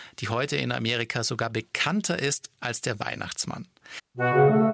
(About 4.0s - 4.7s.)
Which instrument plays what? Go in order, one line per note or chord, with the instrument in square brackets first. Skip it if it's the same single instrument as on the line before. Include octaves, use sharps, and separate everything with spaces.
[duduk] B2 [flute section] F#4
[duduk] C#3
A3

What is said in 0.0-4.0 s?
die heute in Amerika sogar bekannter ist als der Weihnachtsmann.